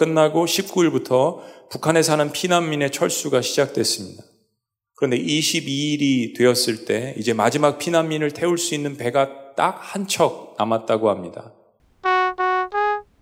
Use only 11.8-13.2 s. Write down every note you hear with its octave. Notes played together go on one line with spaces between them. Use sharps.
F#4
F#4
G#4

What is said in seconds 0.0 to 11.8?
끝나고 19일부터 북한에 사는 피난민의 철수가 시작됐습니다. 그런데 22일이 되었을 때 이제 마지막 피난민을 태울 수 있는 배가 딱한척 남았다고 합니다.